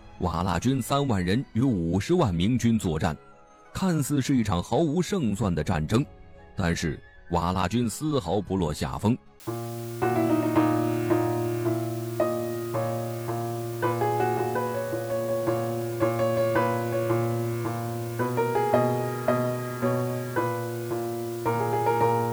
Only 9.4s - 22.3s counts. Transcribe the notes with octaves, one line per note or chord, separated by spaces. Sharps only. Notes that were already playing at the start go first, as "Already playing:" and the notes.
A#2
A#2 F#4
E4
D#4
D#4
A#2 D#4
A#2 D#4
A#2 E4
A#2 D#5
A#2 C#5
A#2
A#2 B4
G#4
F#4
A#2 F#4
B4
C#5
A#2 C#5
C#5
C#5
A#2 C#5
A#2 C#5
C#5
C#5
A#2 B4
C#5
A#2
A#2
B2 B4
A#4
G#4
B2 D#5
B2 D#5
B2 C#5
A#2 B4
A#2
A#2 A#4
G#4
G#4
A#4
A#2 A#4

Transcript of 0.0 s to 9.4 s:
瓦剌军三万人与五十万明军作战，看似是一场毫无胜算的战争。但是瓦剌军丝毫不落下风，